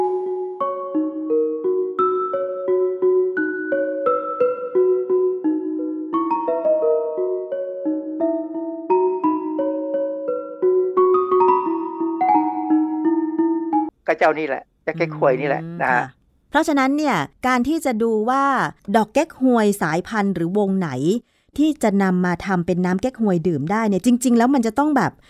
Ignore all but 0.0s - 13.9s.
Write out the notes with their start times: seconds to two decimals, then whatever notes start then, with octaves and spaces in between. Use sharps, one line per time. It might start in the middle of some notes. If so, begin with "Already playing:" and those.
Already playing: F#4 G#5
0.26 F#4
0.60 C#5 C#6
0.95 D#4
1.30 A#4
1.64 F#4
1.99 F#4 E6
2.33 C#5
2.68 F#4
3.02 F#4
3.37 D#4 F#6
3.72 C#5
4.06 B4 E6
4.40 B4
4.75 F#4
5.10 F#4
5.44 D#4
5.79 B4
6.13 E4 C#6
6.31 A#5
6.48 B4 E5
6.65 D#5
6.82 A#4
7.17 F#4
7.52 C#5
7.85 D#4
8.20 E4 E5
8.55 E4
8.90 F#4 A#5
9.24 D#4 B5
9.59 C#5
9.94 C#5
10.28 B4
10.62 F#4
10.97 F#4 C#6
11.14 D#6
11.31 F#4 C#6
11.40 A#5
11.48 B5
11.66 E4
12.00 E4
12.21 F#5
12.29 G#5
12.34 D#4 A#5
12.70 D#4
13.05 E4
13.38 E4
13.73 D#4 G#5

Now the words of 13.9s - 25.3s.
ก็เจ้านี่แหละจะแก้ควยนี่แหละนะฮะเพราะฉะนั้นเนี่ยการที่จะดูว่าดอกแก๊กฮวยสายพันธุ์หรือวงไหนที่จะนำมาทำเป็นน้ำแก้ควยดื่มได้เนี่ยจริง ๆ แล้วมันจะต้องแบบ